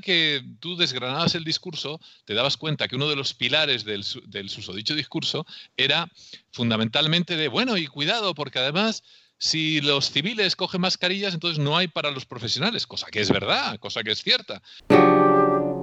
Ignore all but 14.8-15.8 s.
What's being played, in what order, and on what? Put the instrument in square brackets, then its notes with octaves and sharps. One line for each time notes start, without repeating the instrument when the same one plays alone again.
[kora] C#3 F3 F#3 [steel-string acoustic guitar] D4 [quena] G4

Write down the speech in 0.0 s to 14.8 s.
que tú desgranabas el discurso, te dabas cuenta que uno de los pilares del, del susodicho discurso era fundamentalmente de, bueno, y cuidado, porque además si los civiles cogen mascarillas, entonces no hay para los profesionales, cosa que es verdad, cosa que es cierta.